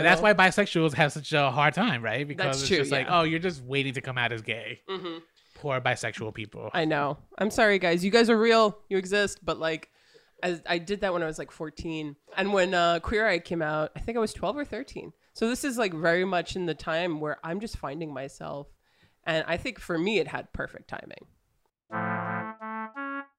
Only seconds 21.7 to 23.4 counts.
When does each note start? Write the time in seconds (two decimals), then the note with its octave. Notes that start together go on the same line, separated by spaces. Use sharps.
21.91 A2 F3 A3
22.26 A3
22.61 A3
22.95 C#4